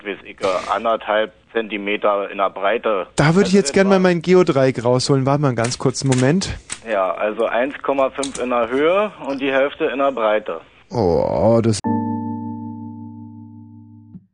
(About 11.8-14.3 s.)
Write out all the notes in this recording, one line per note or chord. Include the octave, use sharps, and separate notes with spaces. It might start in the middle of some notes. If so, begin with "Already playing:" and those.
G#2 A#3 D4 A5